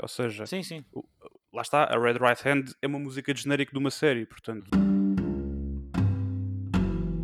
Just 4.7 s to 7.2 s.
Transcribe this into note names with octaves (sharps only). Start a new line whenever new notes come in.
G3 D4
C#2
G2 C4
F#1 E3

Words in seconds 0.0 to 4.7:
Ou seja, Sim, sim. o- lá está, a Red Right Hand é uma música de genérico de uma série, portanto,